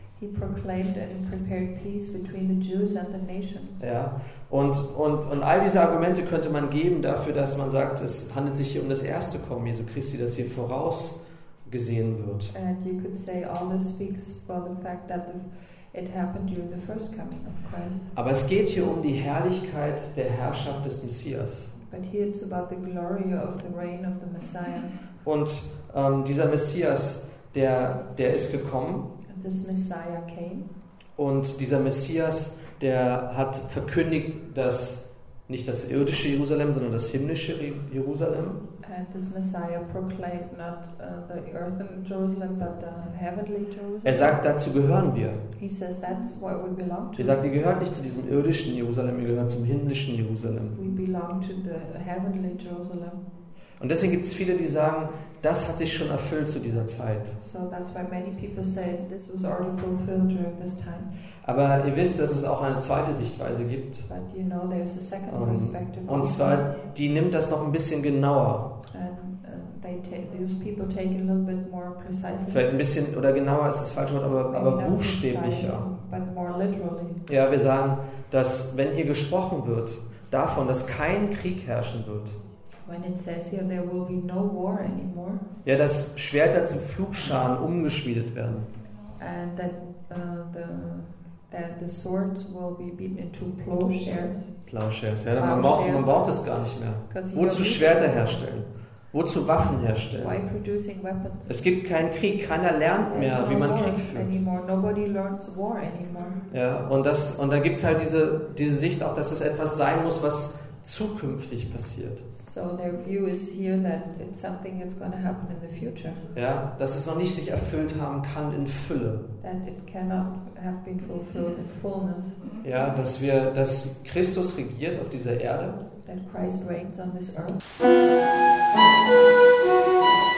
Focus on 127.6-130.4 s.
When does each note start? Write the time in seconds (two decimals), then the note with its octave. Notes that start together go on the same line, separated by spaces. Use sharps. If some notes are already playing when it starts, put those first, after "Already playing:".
127.81 B3 F4
128.18 G#5
128.73 A3 B5
129.09 B4
129.64 F#4
130.02 B5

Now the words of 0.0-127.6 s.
He proclaimed and prepared peace between the Jews and the nations. Ja, und, und, und all diese Argumente könnte man geben dafür, dass man sagt, es handelt sich hier um das erste Kommen Jesu Christi, das hier vorausgesehen wird. And you could say all this speaks for the fact that the, it happened during the first coming of Christ. Aber es geht hier um die Herrlichkeit der Herrschaft des Messias. But here it's about the glory of the reign of the Messiah. Und ähm, dieser Messias, der, der ist gekommen this Messiah came. und dieser Messias, der hat verkündigt, dass Nicht das irdische Jerusalem, sondern das himmlische Jerusalem. And this Messiah proclaimed not uh, the earthen Jerusalem, but the heavenly Jerusalem. Er sagt, dazu gehören wir. He says that's what we belong to. Er sagt, ihr gehört nicht zu diesem irdischen Jerusalem, ihr gehört zum himmlischen Jerusalem. We belong to the heavenly Jerusalem. Und deswegen gibt es viele, die sagen, das hat sich schon erfüllt zu dieser Zeit. So say. Aber ihr wisst, dass es auch eine zweite Sichtweise gibt. But you know second Ähm. Und zwar, die nimmt das noch ein bisschen genauer. and uh, they take these people take it a little bit more precisely. Vielleicht ein bisschen, oder genauer ist das falsche Wort, aber, aber buchstäblicher. Ja, wir sagen, dass wenn hier gesprochen wird, davon, dass kein Krieg herrschen wird, here there will be no war anymore, ja, dass Schwerter zu Flugscharen umgeschmiedet werden, and that uh, the that the swords will be beaten into plowshares. Plowshares, ja, man braucht, man braucht es gar nicht mehr. Wozu Schwerter herstellen? Wozu Waffen herstellen? Es gibt keinen Krieg, keiner lernt mehr, wie man Krieg führt. Ja, und, das, und da gibt es halt diese, diese Sicht auch, dass es etwas sein muss, was zukünftig passiert. So their view is here that it's something that's going to happen in the future. Ja, dass es noch nicht sich erfüllt haben kann in Fülle. That it cannot have been fulfilled in fullness. Ja, dass wir, dass Christus regiert auf dieser Erde That Christ reigns on this earth,